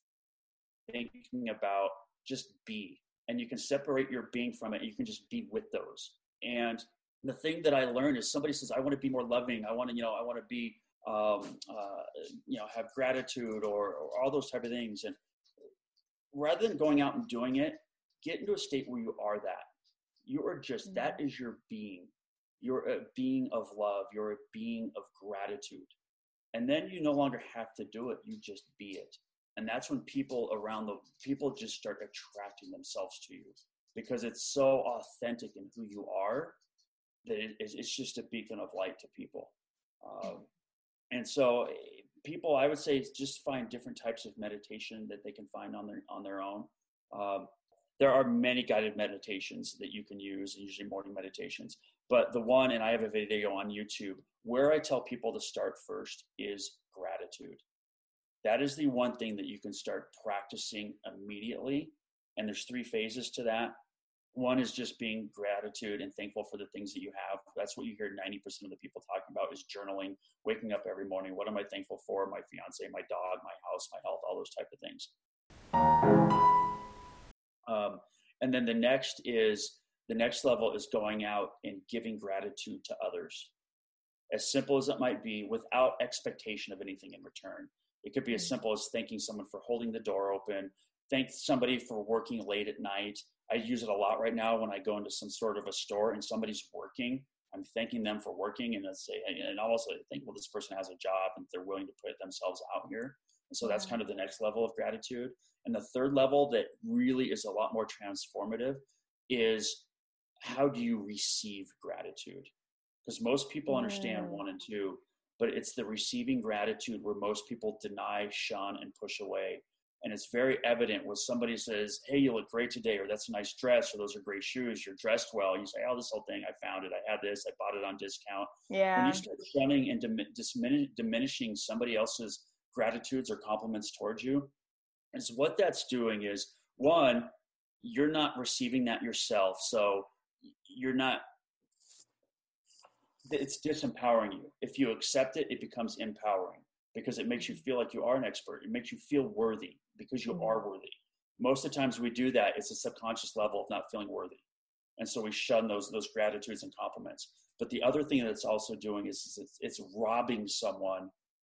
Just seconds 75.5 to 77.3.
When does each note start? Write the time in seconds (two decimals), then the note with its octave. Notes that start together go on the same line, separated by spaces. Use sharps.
75.73 D#2 A#5
76.02 C#3 E3 G#3 C4
76.30 B5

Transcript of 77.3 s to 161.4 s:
Um, and then the next is the next level is going out and giving gratitude to others. As simple as it might be without expectation of anything in return. It could be as mm. simple as thanking someone for holding the door open thank somebody for working late at night I use it a lot right now when I go into some sort of a store and somebody's working. I'm thanking them for working, and I say, and also think, well, this person has a job and they're willing to put themselves out here. And so that's mm-hmm. kind of the next level of gratitude. And the third level that really is a lot more transformative is how do you receive gratitude? Because most people understand one and two, but it's the receiving gratitude where most people deny, shun, and push away. And it's very evident when somebody says, "Hey, you look great today," or "That's a nice dress," or "Those are great shoes," you're dressed well. You say, "Oh, this whole thing, I found it. I had this. I bought it on discount." Yeah. When you start shunning and dimin- diminishing somebody else's gratitudes or compliments towards you, is what that's doing is one, you're not receiving that yourself, so you're not. It's disempowering you. If you accept it, it becomes empowering because it makes you feel like you are an expert. It makes you feel worthy because you mm-hmm. are worthy. Most of the times we do that, it's a subconscious level of not feeling worthy. And so we shun those those gratitudes and compliments. But the other thing that it's also doing is, is it's, it's, robbing someone